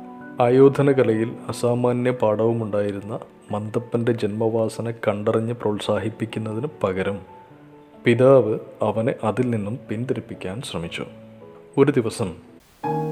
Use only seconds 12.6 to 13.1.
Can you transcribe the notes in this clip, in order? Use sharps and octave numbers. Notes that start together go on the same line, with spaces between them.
D#3 A#3 C#4 G#5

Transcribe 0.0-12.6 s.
ആയോധനകലയിൽ അസാമാന്യ പാഠവുമുണ്ടായിരുന്ന മന്ദപ്പന്റെ ജന്മവാസന കണ്ടറിഞ്ഞ് പ്രോത്സാഹിപ്പിക്കുന്നതിന് പകരം പിതാവ് അവനെ അതിൽ നിന്നും പിന്തിരിപ്പിക്കാൻ ശ്രമിച്ചു. ഒരു ദിവസം